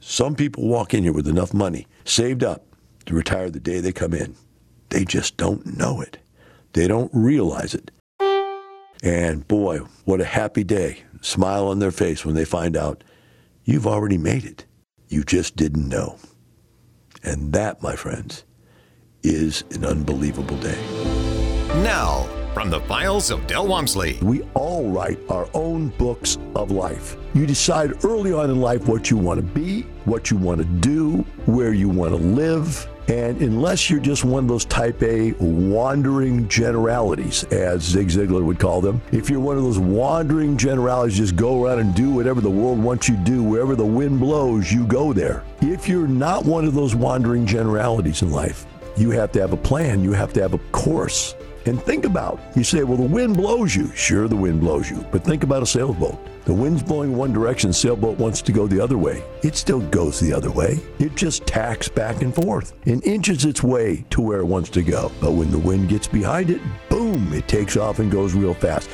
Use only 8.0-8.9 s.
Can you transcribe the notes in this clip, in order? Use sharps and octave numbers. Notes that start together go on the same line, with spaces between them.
G4